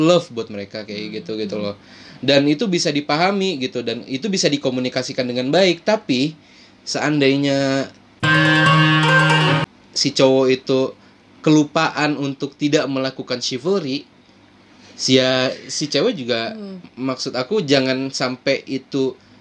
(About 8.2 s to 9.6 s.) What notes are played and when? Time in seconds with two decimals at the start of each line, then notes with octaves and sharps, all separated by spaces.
8.24 D#3 C5
8.34 C#5
8.45 C5
8.55 C5
8.66 D#3 C#5
9.03 A#4
9.08 C5
9.19 C#5
9.30 A#4
9.41 F#4
9.47 C#4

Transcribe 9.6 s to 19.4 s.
si cowok itu kelupaan untuk tidak melakukan chivalry si ya, si cewek juga maksud aku jangan sampai itu